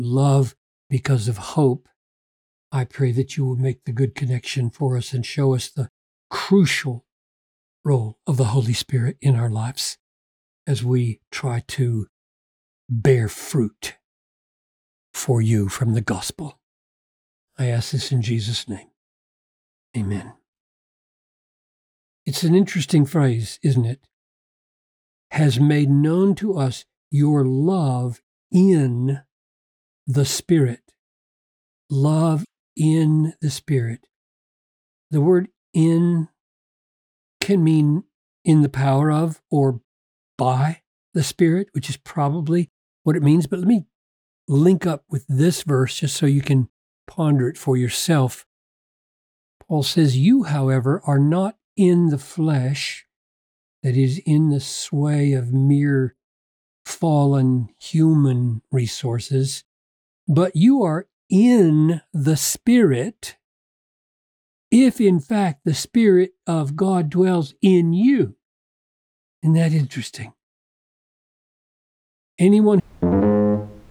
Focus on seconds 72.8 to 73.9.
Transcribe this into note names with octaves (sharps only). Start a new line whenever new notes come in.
F2
G2
G#2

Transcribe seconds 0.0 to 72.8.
love because of hope, I pray that you will make the good connection for us and show us the crucial role of the Holy Spirit in our lives as we try to bear fruit for you from the gospel. I ask this in Jesus' name. Amen. It's an interesting phrase, isn't it? Has made known to us your love in the Spirit. Love in the Spirit. The word in can mean in the power of or by the Spirit, which is probably what it means. But let me link up with this verse just so you can ponder it for yourself. Paul says, You, however, are not in the flesh, that is, in the sway of mere fallen human resources, but you are in the Spirit, if in fact the Spirit of God dwells in you. Isn't that interesting? Anyone